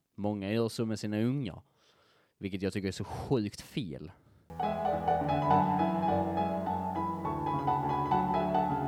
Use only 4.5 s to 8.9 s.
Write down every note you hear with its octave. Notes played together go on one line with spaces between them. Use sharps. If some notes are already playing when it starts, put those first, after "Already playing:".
Already playing: E2
F#5
G#3 E5 G#5
D5 F#5
E2
D5 F#5
D3
E5 G#5
B5
F#2 F#5 A5
E3 E5 G#5
G#5
F#2 D5 F#5
G#3 E5 G#5
F#2 F#5 A5
E3 G#5 B5
D2 A5 C#6
G#5 B5
C#3
B5
F#5 A5
D2
G#5 B5
B5
F#3 F#5 A5
E5 G#5
D2
F#5 A5
C#3